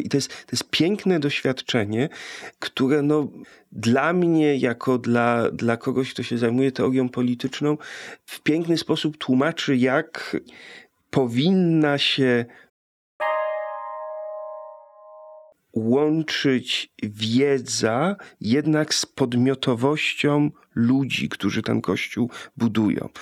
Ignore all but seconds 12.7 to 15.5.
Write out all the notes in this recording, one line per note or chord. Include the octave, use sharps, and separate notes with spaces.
D5 D#5 G#5 A#5 C6